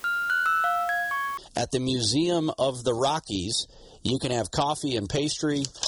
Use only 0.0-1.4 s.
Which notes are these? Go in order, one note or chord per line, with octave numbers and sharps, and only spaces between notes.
F6
F#6
E6
F5
G#6
C#6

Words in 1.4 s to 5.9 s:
at the Museum of the Rockies. You can have coffee and pastry,